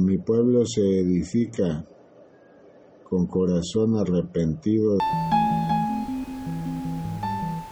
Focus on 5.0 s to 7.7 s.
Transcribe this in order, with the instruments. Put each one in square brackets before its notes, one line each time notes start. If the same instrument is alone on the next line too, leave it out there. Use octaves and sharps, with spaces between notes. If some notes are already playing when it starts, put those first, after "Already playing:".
Already playing: [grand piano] A5
[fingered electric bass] E3
[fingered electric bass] A3 [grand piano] G#5
[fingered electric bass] E3
[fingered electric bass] A3 [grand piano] G#5
[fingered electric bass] C4
C4
C4
E3
C4
E3
G#2
[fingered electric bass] G3 [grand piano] A5
[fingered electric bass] E3